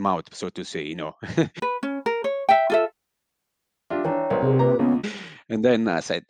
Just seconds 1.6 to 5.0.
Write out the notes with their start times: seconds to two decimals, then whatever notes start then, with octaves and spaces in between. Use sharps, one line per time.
1.62 B4
1.83 C#4
2.06 A#4
2.24 C#5
2.49 E5 G5
2.70 F4 A4 E5
3.90 D4 F4 G4 E5
4.05 E3 D4 C#5 G5 A#5
4.30 B1 B2 A#4 C5 D5
4.43 C3 G#4
4.59 A#3 F4 B4 A#5 D6
4.79 C#2 C#3 B3